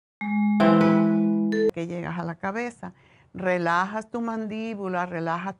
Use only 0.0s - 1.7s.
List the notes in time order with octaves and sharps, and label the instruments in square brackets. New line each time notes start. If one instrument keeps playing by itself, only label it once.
[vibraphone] G#3
[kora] E3 C4
B4
[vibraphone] A4